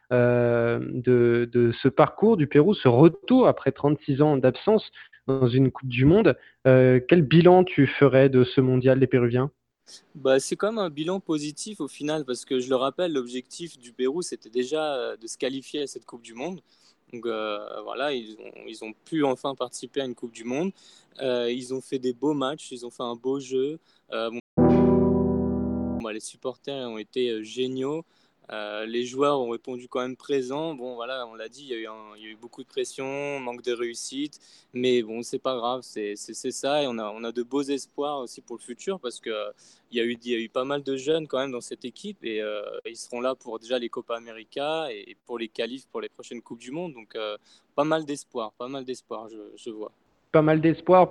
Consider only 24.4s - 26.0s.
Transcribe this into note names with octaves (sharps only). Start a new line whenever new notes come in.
E2 B2 G3 B3